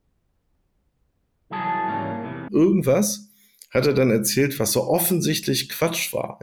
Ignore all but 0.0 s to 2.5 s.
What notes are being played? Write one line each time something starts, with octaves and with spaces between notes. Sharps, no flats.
C2 E3 F#3 G#4 A5
G#2 E3 G3 A#3 C#4
E2 C3 E3